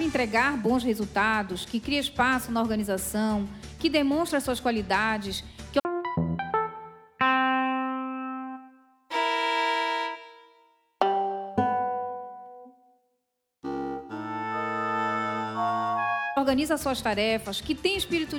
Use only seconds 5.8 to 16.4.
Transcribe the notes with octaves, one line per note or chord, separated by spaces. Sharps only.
F4
B5
E2
G5
A4
C4
E4 A#4
G3
B3
C#2 A#4 G5
A2 D#4 A4
A#4 D#5 D#6
F5 A#5 C#6
G#5